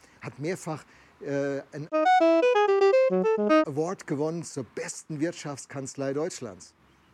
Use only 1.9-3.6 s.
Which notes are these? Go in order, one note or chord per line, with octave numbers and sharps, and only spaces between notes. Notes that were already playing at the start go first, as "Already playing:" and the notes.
D#4
F#5
E4
B4
G#4
G4
G4
C5
F#3
A4
G#3
D#4